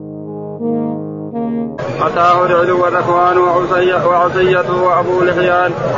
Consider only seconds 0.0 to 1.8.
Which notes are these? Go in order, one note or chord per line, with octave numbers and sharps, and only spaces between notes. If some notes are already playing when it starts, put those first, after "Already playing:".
Already playing: G#2 D#3
G#3
G#2 D#3 A#3
D#2 C#3 A#3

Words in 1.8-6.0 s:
أتاه رعل وذكوان وعصية وأبو لحيان